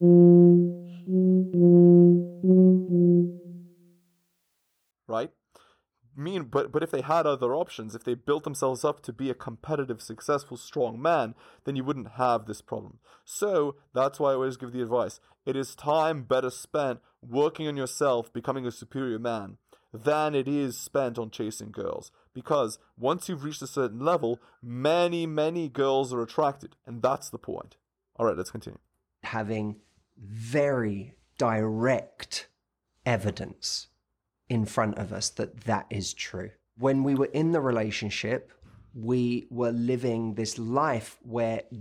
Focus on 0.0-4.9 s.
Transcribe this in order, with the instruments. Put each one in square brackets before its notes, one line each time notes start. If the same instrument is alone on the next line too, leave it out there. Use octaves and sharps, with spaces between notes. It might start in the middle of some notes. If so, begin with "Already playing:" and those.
Already playing: [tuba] F3
F#3
F3
F#3
F3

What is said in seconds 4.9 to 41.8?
right? Mean but but if they had other options if they built themselves up to be a competitive successful strong man then you wouldn't have this problem. So that's why i always give the advice. It is time better spent working on yourself becoming a superior man than it is spent on chasing girls. Because once you've reached a certain level many many girls are attracted. And that's the point. All right let's continue. Having very direct evidence in front of us that that is true. When we were in the relationship, we were living this life where